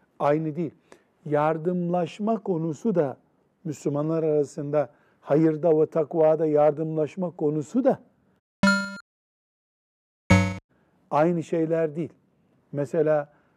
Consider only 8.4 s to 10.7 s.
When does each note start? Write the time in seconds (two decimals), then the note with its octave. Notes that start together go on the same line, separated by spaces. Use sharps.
8.63 G3 F6
10.30 G2 F#3 C#7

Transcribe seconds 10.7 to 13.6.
aynı şeyler değil. Mesela